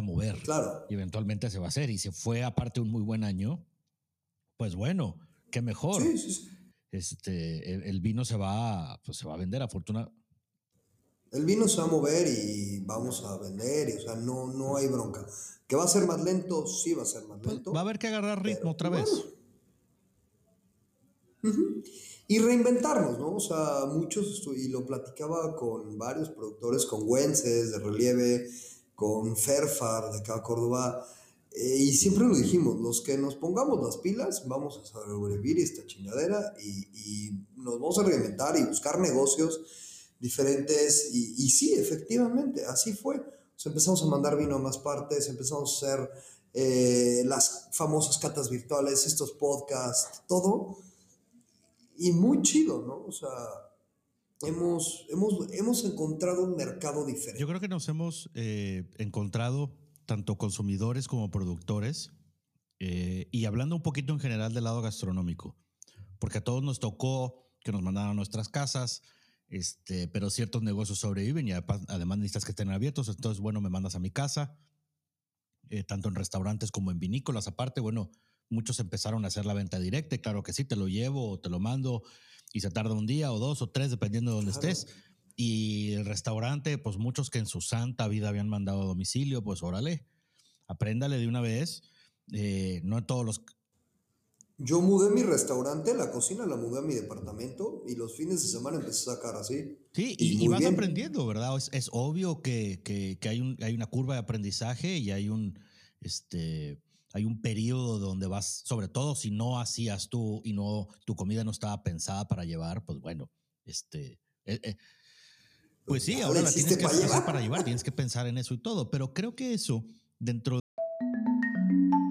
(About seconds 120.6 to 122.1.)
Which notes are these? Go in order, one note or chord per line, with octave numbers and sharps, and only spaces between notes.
E5
B3
A3
B3
A#6
F#3
C#4
A5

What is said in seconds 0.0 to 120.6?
mover. Claro. Y eventualmente se va a hacer. Y si fue aparte un muy buen año, pues bueno, qué mejor. Sí, sí, sí. Este, el, vino se va, pues se va a vender, afortunadamente el vino se va a mover y vamos a vender, y, o sea, no, no hay bronca. ¿Que va a ser más lento? Sí, va a ser más lento. Va a haber que agarrar ritmo otra vez. Y reinventarnos, ¿no? O sea, muchos, y lo platicaba con varios productores, con Wences de Relieve, con Ferfar de acá Córdoba, eh, y siempre lo dijimos, los que nos pongamos las pilas, vamos a sobrevivir esta chingadera y, y nos vamos a reinventar y buscar negocios diferentes y, sí, efectivamente, así fue. empezamos a mandar vino a más partes, empezamos a hacer eh, las famosas catas virtuales, estos podcasts, todo. Y muy chido, ¿no? O sea, hemos, hemos, hemos encontrado un mercado diferente. Yo creo que nos hemos eh, encontrado tanto consumidores como productores, eh, y hablando un poquito en general del lado gastronómico, porque a todos nos tocó que nos mandaran a nuestras casas, este, pero ciertos negocios sobreviven y además necesitas que estén abiertos. Entonces, bueno, me mandas a mi casa, eh, tanto en restaurantes como en vinícolas. Aparte, bueno, muchos empezaron a hacer la venta directa. claro que sí, te lo llevo o te lo mando y se tarda un día o dos o tres, dependiendo de dónde estés. Y el restaurante, pues muchos que en su santa vida habían mandado a domicilio, pues órale, apréndale de una vez. Eh, no todos los yo mudé mi restaurante, la cocina la mudé a mi departamento y los fines de semana empecé a sacar así. Sí, y, vas aprendiendo, ¿verdad? Es, obvio que, que, hay, un, hay una curva de aprendizaje y hay un, este, hay un periodo donde vas, sobre todo si no hacías tú y no tu comida no estaba pensada para llevar, pues bueno, este, eh, eh, pues sí, ahora la tienes que para llevar, tienes que pensar en eso y todo, pero creo que eso, dentro